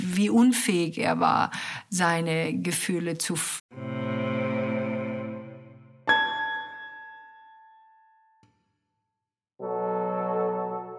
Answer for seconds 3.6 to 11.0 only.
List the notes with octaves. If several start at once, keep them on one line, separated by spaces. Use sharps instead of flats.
A2 C3
A5 G#6
B2 F#3 A4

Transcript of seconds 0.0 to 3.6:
Wie unfähig er war, seine Gefühle zu